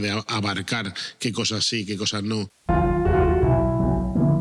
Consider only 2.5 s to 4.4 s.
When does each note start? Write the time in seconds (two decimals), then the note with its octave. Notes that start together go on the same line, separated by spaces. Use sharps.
2.68 F1 D#2 D#3 F#3 F4
3.05 F1 D#2 D#3 F#3 F#4
3.13 F4
3.23 F#4
3.42 B1 B2 F#3 E4
3.79 B1 B2 F#3
4.15 D3 F3 A#3 E4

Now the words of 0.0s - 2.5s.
de abarcar, qué cosas sí, qué cosas no.